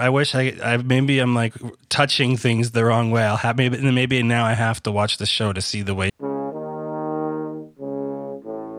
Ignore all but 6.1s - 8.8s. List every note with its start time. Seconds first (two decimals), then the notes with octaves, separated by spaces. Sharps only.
6.20 C#2 C#3
6.51 D#2 D#3
7.79 C#2 C#3
8.43 A1 A2